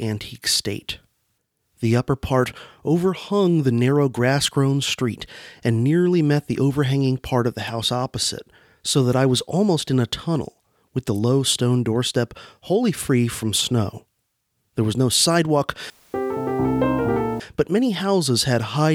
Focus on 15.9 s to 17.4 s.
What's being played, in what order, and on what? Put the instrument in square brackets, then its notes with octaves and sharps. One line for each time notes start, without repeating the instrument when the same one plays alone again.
[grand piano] C4 [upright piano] G4
[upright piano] A4
[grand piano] C3
[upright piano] G4
[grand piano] C2
[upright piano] A4
[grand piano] D#4 [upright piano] C5
[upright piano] A#4
[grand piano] A#2 [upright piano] G4
[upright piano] A4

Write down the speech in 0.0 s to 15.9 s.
antique state. The upper part overhung the narrow grass grown street and nearly met the overhanging part of the house opposite, so that I was almost in a tunnel, with the low stone doorstep wholly free from snow. There was no sidewalk,